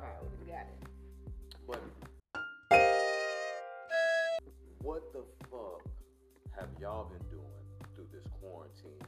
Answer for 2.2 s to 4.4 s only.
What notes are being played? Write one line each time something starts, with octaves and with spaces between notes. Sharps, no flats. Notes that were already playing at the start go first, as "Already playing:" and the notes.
F6
G4 A#4 C5 D#5 F5 D#7
E5 G#6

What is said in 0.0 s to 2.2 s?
Alright, we got it. But